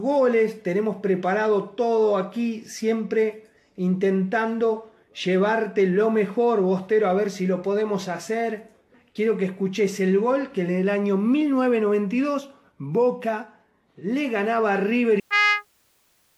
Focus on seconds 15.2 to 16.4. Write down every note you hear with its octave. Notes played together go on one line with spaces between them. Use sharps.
G#4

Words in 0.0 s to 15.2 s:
goles, tenemos preparado todo aquí siempre intentando llevarte lo mejor, Bostero, a ver si lo podemos hacer. Quiero que escuches el gol que en el año 1992 Boca le ganaba a River